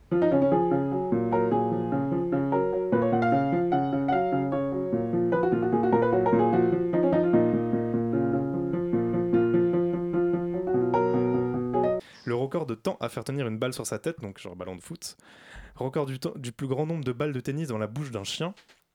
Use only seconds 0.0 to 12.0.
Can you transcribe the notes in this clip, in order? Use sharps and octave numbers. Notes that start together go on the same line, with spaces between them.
F3 F4
D#4
C#3 C#4
C#4
F3 G#4
C#3
F#3
A#2
F#3 A#4
A#2 G#4
F3
C#3
F3
C#3
F#3 A#4
F#3
A#2 B4
C#5
A#2 F#5
F5
C#3
F3
C#3 F#5
C#3
F#5
F#3 F5
C#3
C#3 C#5
F#3
A#2
F3
F3 B4
F#4
A#2 F4
F#4
A#2 G#4
F#4
A#2 A#4
B4
F#3 F#4
A#4
A#2
G#4
F3 F#4
F3
F3 D#4
C#4
F3 D#4
F4
A#2 D#4
A#2
A#2
A#2
C#3 F4
C#3
F3
F3
A#2
F3
A#2 F4
F3
F3
F3
F3 F4
F3
F#3
F#4
B2
F4
F#3 A#4
B2
B2
B2
F#3 G#4
D#5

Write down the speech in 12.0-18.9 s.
Le record de temps à faire tenir une balle sur sa tête, donc genre ballon de foot. Record du, temps- du plus grand nombre de balles de tennis dans la bouche d'un chien.